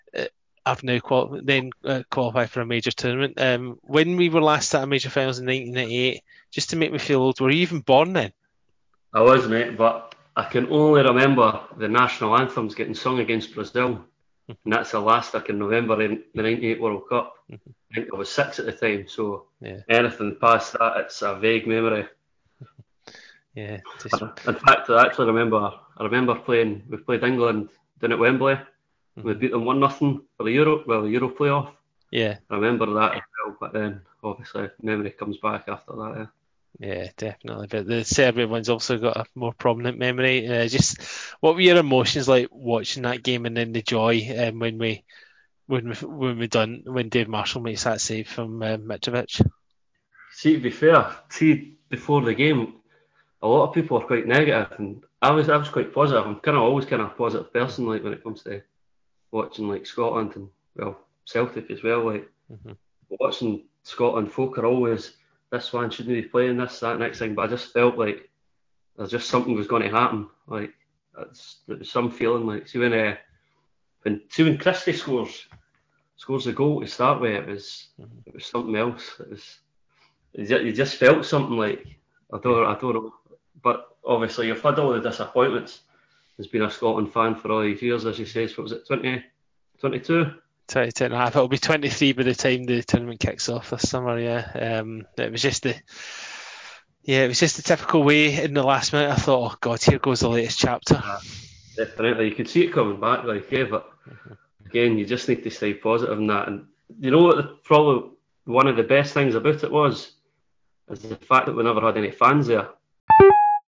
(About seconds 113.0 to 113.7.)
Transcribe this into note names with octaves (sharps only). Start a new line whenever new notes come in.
A5
G4
G#5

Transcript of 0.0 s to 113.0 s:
I've now qual- then uh, qualified for a major tournament. Um, when we were last at a major finals in 1998, just to make me feel old, were you even born then? I was, mate, but I can only remember the national anthems getting sung against Brazil. And that's the last I can remember in the 98 World Cup. I think I was six at the time, so Yeah. anything past that, it's a vague memory. Yeah, just In fact, I actually remember, I remember playing, we played England down at Wembley. We beat them 1 nothing for the Euro, well, the Euro playoff. yeah. I remember that as well, but then obviously memory comes back after that. Yeah. Yeah, definitely. But the Serbian one's also got a more prominent memory. Uh, just what were your emotions like watching that game, and then the joy um, when we when we when we done when Dave Marshall makes that save from uh, Mitrovic. See, to be fair, see before the game, a lot of people are quite negative, and I was I was quite positive. I'm kind of always kind of a positive person, like when it comes to watching like Scotland and well Celtic as well. Like watching Scotland, folk are always this one shouldn't be playing this that next thing, but I just felt like there's just something was going to happen. Like it's, there was some feeling like see when uh, when see when Christie scores scores a goal to start with, it was it was something else. It was you you just felt something like I don't I don't know, but obviously you've had all the disappointments. As been a Scotland fan for all these years, as you say, what was it, 20, 22? 22 and a half. It'll be 23 by the time the tournament kicks off this summer. Yeah, um, it was just the yeah, it was just the typical way in the last minute. I thought, oh god, here goes the latest chapter. Definitely, you could see it coming back, like yeah, but again, you just need to stay positive in that. And you know what? The, probably one of the best things about it was is the fact that we never had any fans there,